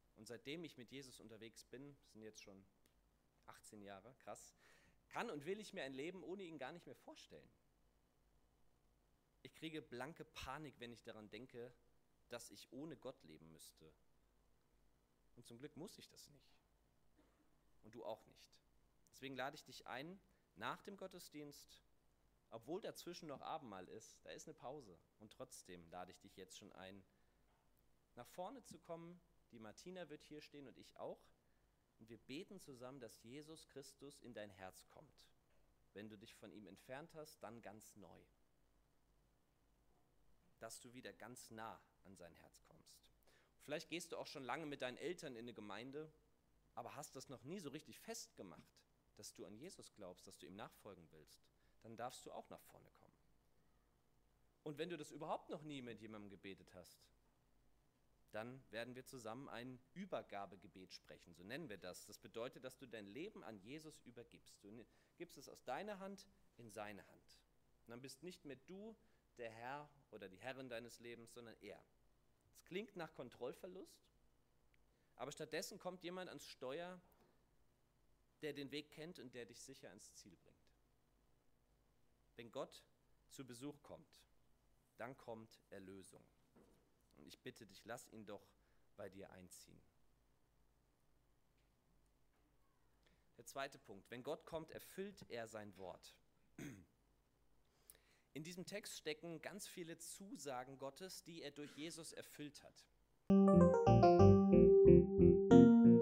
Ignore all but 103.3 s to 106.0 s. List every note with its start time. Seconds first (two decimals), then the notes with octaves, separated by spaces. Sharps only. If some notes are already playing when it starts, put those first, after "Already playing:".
Already playing: G3 G4
103.48 D5
103.53 F2 F3
103.61 C5
103.74 A#4
103.86 A#1 A#2 F3 G3 G4
104.03 F3 F4
104.19 G1 G2 F3 G3 G4
104.52 A#1 A#2 F3
104.85 D2 C3 F3
105.18 G1 F2 F3
105.50 F2 C3 F3 A#3 A#4
105.85 A#2 F3